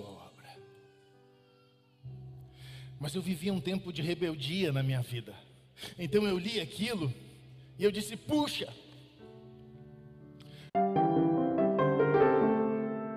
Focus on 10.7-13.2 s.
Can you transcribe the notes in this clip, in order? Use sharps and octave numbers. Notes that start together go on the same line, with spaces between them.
G3 F5
E3 G5
E3
C4
G3 E5
D3 C5
D3 A#4
G4
C4 A4
A3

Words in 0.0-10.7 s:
obra. Mas eu vivia um tempo de rebeldia na minha vida. Então eu li aquilo e eu disse: puxa,